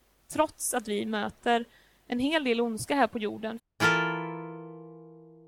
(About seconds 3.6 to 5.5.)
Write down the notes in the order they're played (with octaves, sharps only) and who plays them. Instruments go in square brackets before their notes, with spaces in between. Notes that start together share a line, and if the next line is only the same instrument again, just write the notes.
[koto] E3 E4 F4 A4 A#4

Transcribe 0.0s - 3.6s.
Trots att vi möter en hel del ondska här på jorden.